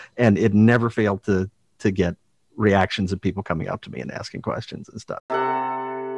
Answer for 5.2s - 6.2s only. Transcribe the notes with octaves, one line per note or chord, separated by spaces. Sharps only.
C3 A4 F#5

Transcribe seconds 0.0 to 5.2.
and it never failed to to get reactions of people coming up to me and asking questions and stuff.